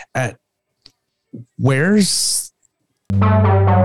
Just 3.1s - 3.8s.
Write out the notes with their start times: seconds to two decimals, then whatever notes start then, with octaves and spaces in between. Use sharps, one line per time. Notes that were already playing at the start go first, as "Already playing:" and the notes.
Already playing: G2
3.21 A3
3.44 G3
3.67 F#3